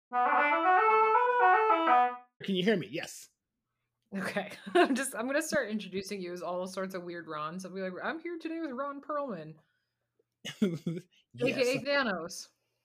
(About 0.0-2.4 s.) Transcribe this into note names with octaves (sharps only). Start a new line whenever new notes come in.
B3
D4
B3
D4
E4
F#4
A4
A4
A4
B4
B4
F#4
A4
E4
B3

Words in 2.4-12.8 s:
Can you hear me? Yes. Okay, I'm just I'm gonna start introducing you as all sorts of weird Rons. I'll be like, I'm here today with Ron Perlman, aka. Thanos.